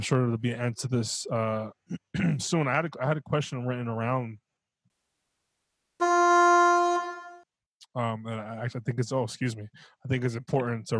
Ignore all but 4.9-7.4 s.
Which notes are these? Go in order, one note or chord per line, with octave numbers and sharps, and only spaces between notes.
F4